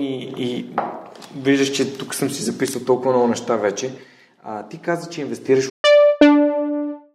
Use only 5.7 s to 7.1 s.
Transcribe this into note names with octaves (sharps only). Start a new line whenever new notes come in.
D5
D4